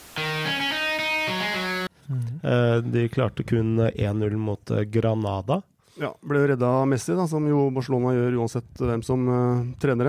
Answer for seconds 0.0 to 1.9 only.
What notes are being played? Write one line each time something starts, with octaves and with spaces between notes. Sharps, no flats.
D#3
C#4
C#4
D#4
D#4
F#3
G#3
F#3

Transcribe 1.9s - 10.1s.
Mm. Uh, de klarte kun 1-0 mot Granada. Ja, ble redda av Messi, da, som jo Barcelona gjør uansett hvem som uh, trener